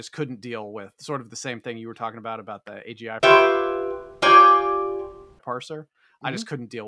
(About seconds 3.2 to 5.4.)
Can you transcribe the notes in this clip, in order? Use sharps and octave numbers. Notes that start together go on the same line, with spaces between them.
F4 G4 B4 C#5 E5
F4 G4 C#5 D5 G#5